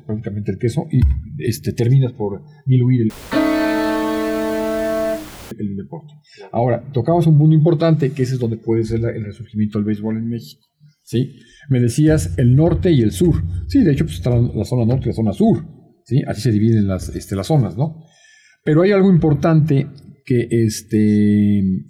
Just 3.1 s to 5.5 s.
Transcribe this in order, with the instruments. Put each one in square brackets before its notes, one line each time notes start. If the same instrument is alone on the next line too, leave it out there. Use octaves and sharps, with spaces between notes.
[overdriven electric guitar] A3 [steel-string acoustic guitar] C#4 D#4